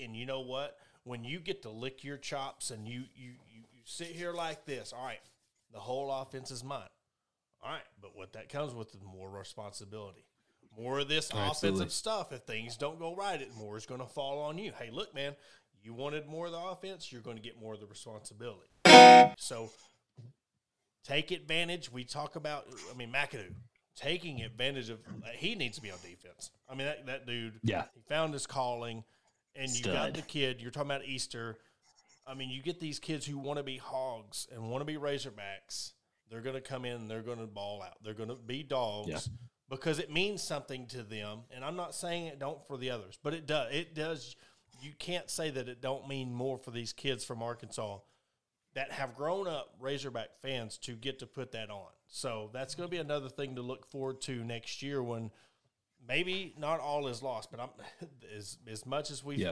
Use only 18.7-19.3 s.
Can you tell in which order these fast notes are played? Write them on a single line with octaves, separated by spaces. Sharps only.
F3 D#4 B3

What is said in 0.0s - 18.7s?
And you know what? When you get to lick your chops and you, you, you, you sit here like this, all right, the whole offense is mine. All right, but what that comes with is more responsibility. More of this Absolutely. offensive stuff. If things don't go right, it more is going to fall on you. Hey, look, man, you wanted more of the offense, you're going to get more of the responsibility.